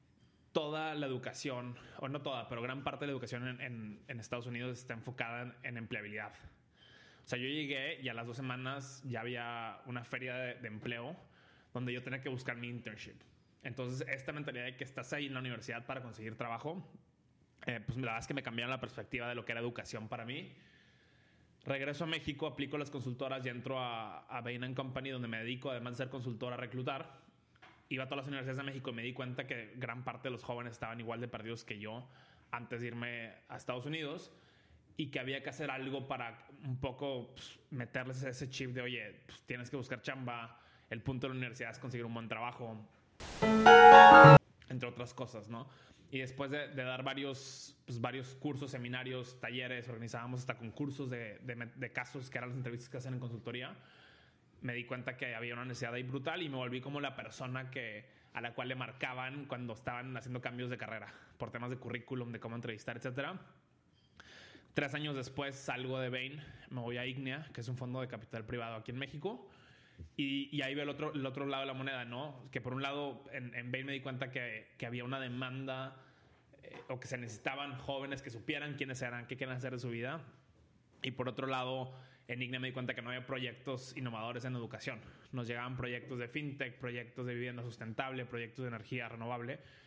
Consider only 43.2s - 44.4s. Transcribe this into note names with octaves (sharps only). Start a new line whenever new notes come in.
A3
A#4 F#5 G#5
C#5 A5 A#5 G#6
D#4 F6
D3 A#5 E6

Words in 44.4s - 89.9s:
entre otras cosas, ¿no? Y después de, dar varios, pues, varios cursos, seminarios, talleres, organizábamos hasta concursos de, de, casos que eran las entrevistas que hacen en consultoría, me di cuenta que había una necesidad ahí brutal y me volví como la persona que, a la cual le marcaban cuando estaban haciendo cambios de carrera, por temas de currículum, de cómo entrevistar, etc. Tres años después salgo de Bain, me voy a Ignea, que es un fondo de capital privado aquí en México y, ahí veo el otro, el otro lado de la moneda, ¿no? Que por un lado en, en me di cuenta que, que había una demanda eh, o que se necesitaban jóvenes que supieran quiénes eran, qué quieren hacer de su vida. Y por otro lado, en IGNE me di cuenta que no había proyectos innovadores en educación. Nos llegaban proyectos de fintech, proyectos de vivienda sustentable, proyectos de energía renovable.